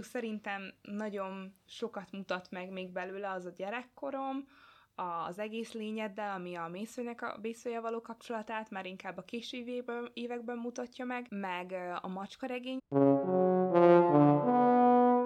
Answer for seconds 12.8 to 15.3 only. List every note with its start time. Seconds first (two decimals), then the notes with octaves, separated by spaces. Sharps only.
12.92 C#3
13.23 F#3
13.71 F3
14.10 D3
14.44 B3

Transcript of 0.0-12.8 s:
szerintem nagyon sokat mutat meg még belőle, az a gyerekkorom, az egész lényeddel, ami a mészőnek a mészője való kapcsolatát már inkább a késő években, mutatja meg, meg a macskaregény